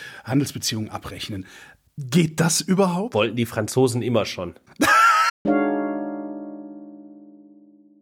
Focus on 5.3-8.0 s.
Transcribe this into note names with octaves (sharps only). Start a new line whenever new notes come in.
G#3 D4 D#4 F#4 C#5 F5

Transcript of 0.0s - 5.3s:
Handelsbeziehungen abrechnen. Geht das überhaupt? Wollten die Franzosen immer schon.